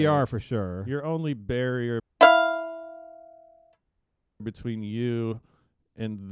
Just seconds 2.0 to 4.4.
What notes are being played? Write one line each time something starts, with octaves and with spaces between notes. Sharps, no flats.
E4 F5